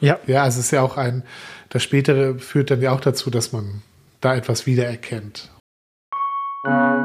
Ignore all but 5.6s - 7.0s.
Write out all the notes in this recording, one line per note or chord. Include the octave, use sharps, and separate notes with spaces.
C#6
C#3 B3 F#6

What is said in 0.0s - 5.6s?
Ja. Ja, also es ist ja auch ein, das Spätere führt dann ja auch dazu, dass man da etwas wiedererkennt.